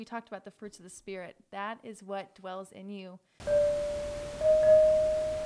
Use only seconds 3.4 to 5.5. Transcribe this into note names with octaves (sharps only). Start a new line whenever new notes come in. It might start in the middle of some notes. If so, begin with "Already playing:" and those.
D5
D#5
D#5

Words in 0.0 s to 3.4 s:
We talked about the fruits of the Spirit. That is what dwells in you